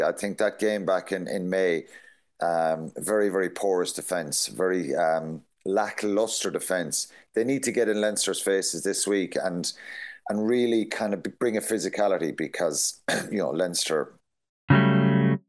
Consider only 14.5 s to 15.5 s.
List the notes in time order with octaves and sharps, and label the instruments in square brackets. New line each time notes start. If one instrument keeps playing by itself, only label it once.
[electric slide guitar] C#3 F#3 G3 A3